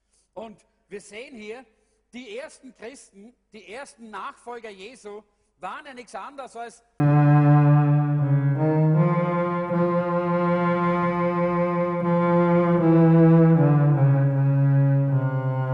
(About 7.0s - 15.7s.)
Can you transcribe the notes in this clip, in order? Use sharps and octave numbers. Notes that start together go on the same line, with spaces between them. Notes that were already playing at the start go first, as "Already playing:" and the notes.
Already playing: D3
C#3
D#3
F3
F3
F3
E3
D3
C#3
C#3
C3